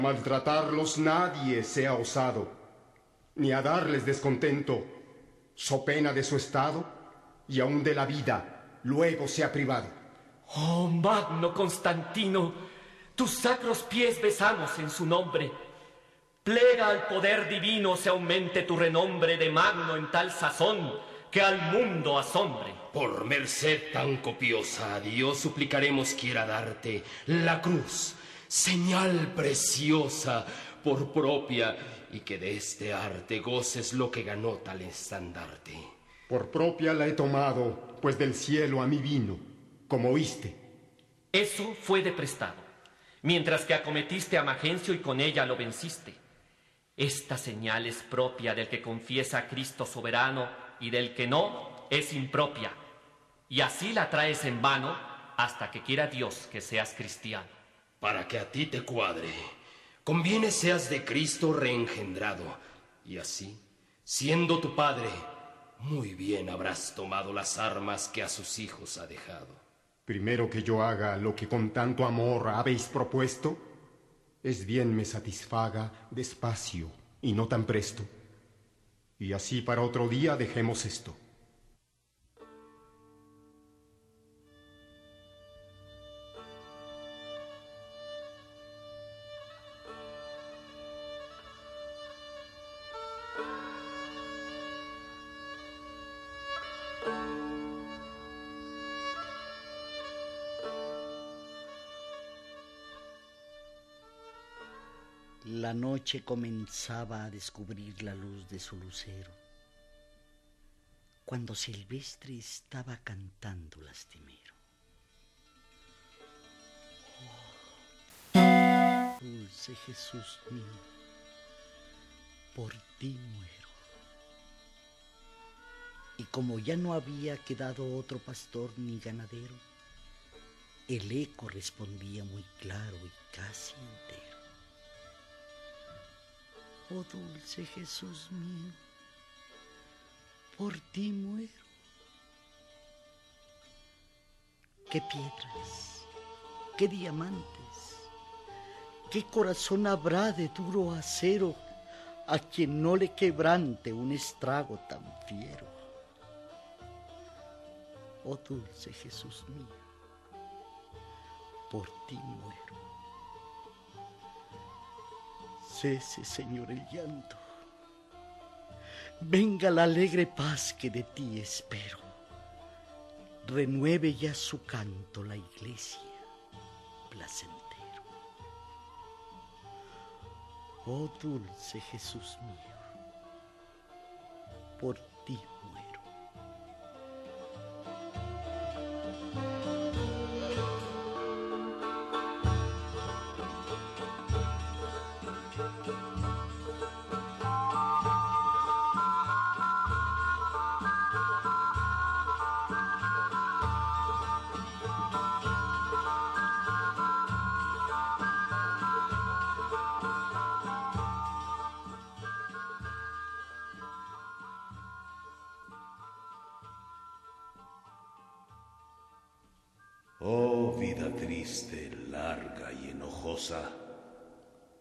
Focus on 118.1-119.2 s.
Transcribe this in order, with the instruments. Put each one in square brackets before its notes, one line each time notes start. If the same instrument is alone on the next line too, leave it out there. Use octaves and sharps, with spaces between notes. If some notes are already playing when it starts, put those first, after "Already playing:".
[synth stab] F#3 [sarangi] B3 [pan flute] F5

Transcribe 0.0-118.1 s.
maltratarlos nadie sea osado, ni a darles descontento, so pena de su estado y aun de la vida luego sea privado. Oh, magno Constantino, tus sacros pies besamos en su nombre. Plega al poder divino se aumente tu renombre de magno en tal sazón que al mundo asombre. Por merced tan copiosa a Dios suplicaremos quiera darte la cruz, señal preciosa por propia, y que de este arte goces lo que ganó tal estandarte. Por propia la he tomado, pues del cielo a mí vino, como oíste. Eso fue de prestado mientras que acometiste a Magencio y con ella lo venciste. Esta señal es propia del que confiesa a Cristo soberano y del que no es impropia. Y así la traes en vano hasta que quiera Dios que seas cristiano. Para que a ti te cuadre, conviene seas de Cristo reengendrado. Y así, siendo tu Padre, muy bien habrás tomado las armas que a sus hijos ha dejado. Primero que yo haga lo que con tanto amor habéis propuesto, es bien me satisfaga despacio y no tan presto. Y así para otro día dejemos esto. La noche comenzaba a descubrir la luz de su lucero, cuando Silvestre estaba cantando lastimero. Oh,